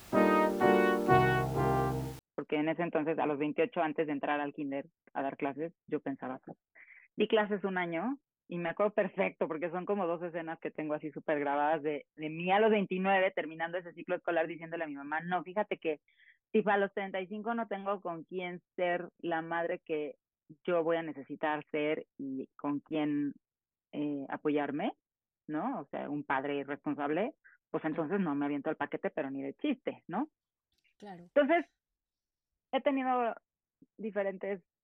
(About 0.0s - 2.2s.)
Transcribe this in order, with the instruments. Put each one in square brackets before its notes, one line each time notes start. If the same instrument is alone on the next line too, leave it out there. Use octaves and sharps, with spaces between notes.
[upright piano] G3 A#3 D4 F4 A4 [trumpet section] D#4
[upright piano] G3 A#3 D4 F4 A4 [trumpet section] F#4
[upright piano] C2 C3 D#3 [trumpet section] F#4
[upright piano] C2 C3 D#3 [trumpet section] F4 G4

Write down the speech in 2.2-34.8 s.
Porque en ese entonces, a los 28, antes de entrar al kinder a dar clases, yo pensaba, pues, di clases un año y me acuerdo perfecto porque son como dos escenas que tengo así súper grabadas de, de mí a los 29 terminando ese ciclo escolar diciéndole a mi mamá, no, fíjate que si a los 35 no tengo con quién ser la madre que yo voy a necesitar ser y con quién eh, apoyarme, ¿no? O sea, un padre irresponsable, pues entonces no me aviento el paquete, pero ni de chiste, ¿no? Claro. Entonces, he tenido diferentes